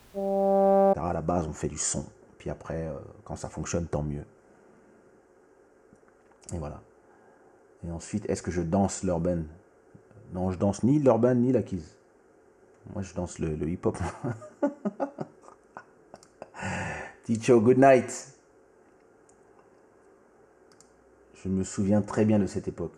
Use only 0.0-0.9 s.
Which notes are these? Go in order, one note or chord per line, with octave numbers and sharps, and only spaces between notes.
G3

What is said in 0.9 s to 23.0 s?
À la base, on fait du son. Puis après, euh, quand ça fonctionne, tant mieux. Et voilà. Et ensuite, est-ce que je danse l'urban Non, je danse ni l'urban ni la keys. Moi, je danse le, le hip-hop. Ticho, good night. Je me souviens très bien de cette époque.